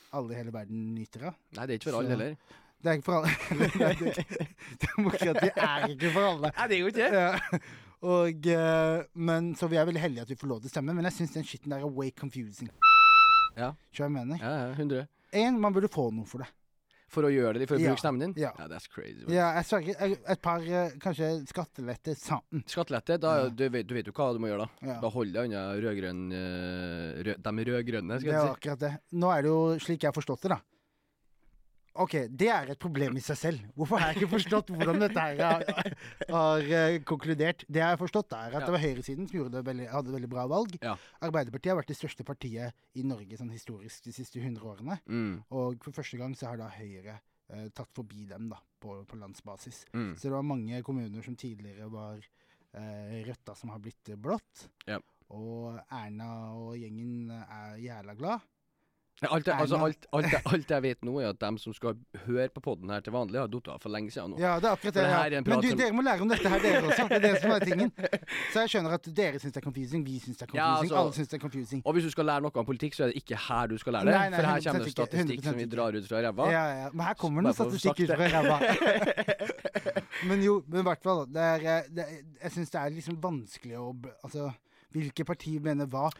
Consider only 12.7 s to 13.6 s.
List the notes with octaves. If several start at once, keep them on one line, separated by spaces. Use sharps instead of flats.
E6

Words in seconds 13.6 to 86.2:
Ja, Skjønner jeg mener? ja, ja, 100. En, man burde få noe for det. For å gjøre det, for å Ja, bruke stemmen din? ja. that's crazy. Ja, jeg sverger. Et par eh, kanskje skattelette sammen. Skattelette, da, Ja. du, vet, du vet jo hva du må gjøre da. Ja. Da holder jeg unna rødgrønn eh, rød, De rød-grønne, skal er si. Det er akkurat det. Nå er det jo slik jeg har forstått det, da. Ok, det er et problem i seg selv. Hvorfor har jeg ikke forstått hvordan dette her har, har eh, konkludert? Det jeg har forstått, er at Ja. det var høyresiden som det veldig, hadde veldig bra valg. Ja. Arbeiderpartiet har vært det største partiet i Norge sånn historisk de siste 100 årene. Mm, Og for første gang så har da Høyre eh, tatt forbi dem da, på, på landsbasis. mm. Så det var mange kommuner som tidligere var eh, rødt, da, som har blitt blått. Ja. Og Erna og gjengen er jævla glad. Alt, jeg- altså, alt, alt, alt jeg vet nå, er at dem som skal høre på poden her til vanlig, har datt av for lenge siden nå. Ja, det er akkurat det. Det Men du, dere må lære om dette her, dere også. Det er det som er tingen. Så jeg skjønner at dere syns det er confusing, vi syns det er Ja, confusing, altså- alle syns det er confusing. Og hvis du skal lære noe om politikk, så er det ikke her du skal lære det. Nei, nei, for her kommer det statistikk som vi drar ut fra ræva. Ja, ja. Men her kommer det statistikk ut fra ræva. men jo, men i hvert fall. Jeg syns det er liksom vanskelig å Altså, hvilke partier mener hva.